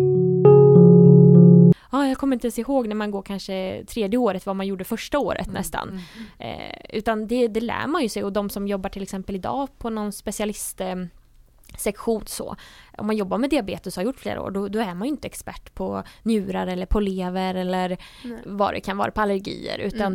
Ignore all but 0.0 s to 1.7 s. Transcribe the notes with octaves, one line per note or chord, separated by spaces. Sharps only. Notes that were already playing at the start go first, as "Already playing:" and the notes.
Already playing: C#3 F#4
F3
C#3 G#4
F3
C#3
F3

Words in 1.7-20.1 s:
ah, jag kommer inte ens ihåg när man går kanske tredje året vad man gjorde första året nästan. Mm. Eh, utan det, det lär man ju sig och de som jobbar till exempel idag på någon specialist eh, sektion så. Om man jobbar med diabetes och har gjort flera år då, då är man ju inte expert på njurar eller på lever eller Nej. vad det kan vara på allergier utan Mm.